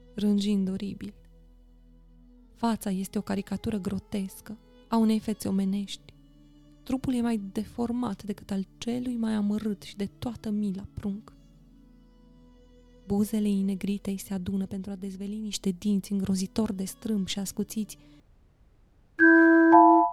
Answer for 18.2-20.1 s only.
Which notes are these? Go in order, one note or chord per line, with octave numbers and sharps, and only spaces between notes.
E4 G6 G#6
F5 A5 B5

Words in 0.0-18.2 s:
rânjind oribil. Fața este o caricatură grotescă a unei fețe omenești. Trupul e mai deformat decât al celui mai amărât și de toată mila prunc. Buzele inegrite se adună pentru a dezveli niște dinți îngrozitor de strâmb și ascuțiți,